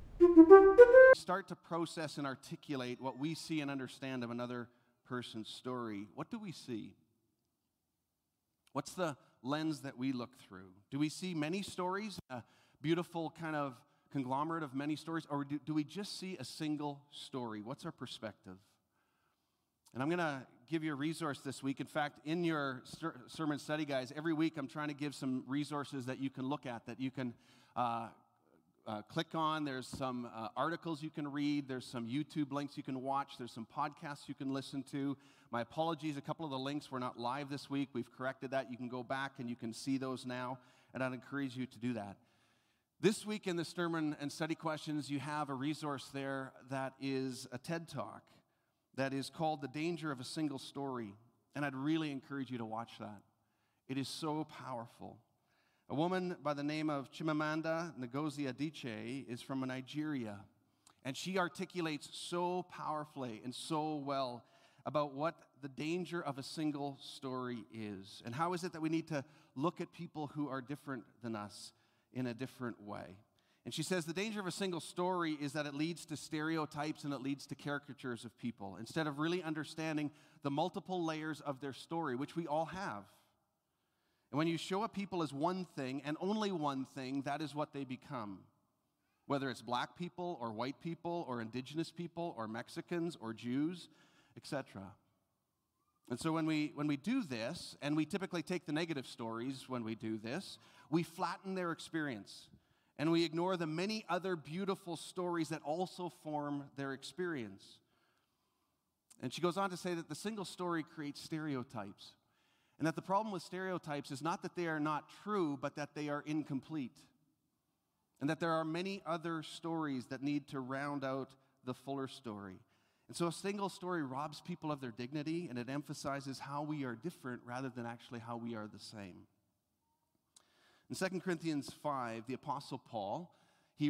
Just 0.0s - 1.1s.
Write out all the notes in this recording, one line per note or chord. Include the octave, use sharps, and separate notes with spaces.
F4
E4
G4
B4
C5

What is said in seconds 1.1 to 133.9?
start to process and articulate what we see and understand of another person's story, what do we see? What's the lens that we look through? Do we see many stories, a beautiful kind of conglomerate of many stories, or do, do we just see a single story? What's our perspective? And I'm going to give you a resource this week. In fact, in your ser- sermon study guys, every week I'm trying to give some resources that you can look at, that you can uh, uh, click on. There's some uh, articles you can read. There's some YouTube links you can watch. There's some podcasts you can listen to. My apologies, a couple of the links were not live this week. We've corrected that. You can go back and you can see those now, and I'd encourage you to do that. This week in the sermon and study questions, you have a resource there that is a TED talk that is called The Danger of a Single Story. And I'd really encourage you to watch that. It is so powerful. A woman by the name of Chimamanda Ngozi Adichie is from Nigeria, and she articulates so powerfully and so well about what the danger of a single story is. And how is it that we need to look at people who are different than us in a different way. And she says the danger of a single story is that it leads to stereotypes and it leads to caricatures of people instead of really understanding the multiple layers of their story, which we all have. And when you show up people as one thing and only one thing, that is what they become. Whether it's black people or white people or indigenous people or Mexicans or Jews, etc. And so when we, when we do this, and we typically take the negative stories when we do this, we flatten their experience and we ignore the many other beautiful stories that also form their experience. And she goes on to say that the single story creates stereotypes. And that the problem with stereotypes is not that they are not true, but that they are incomplete. And that there are many other stories that need to round out the fuller story. And so a single story robs people of their dignity and it emphasizes how we are different rather than actually how we are the same. In 2 Corinthians 5, the Apostle Paul, he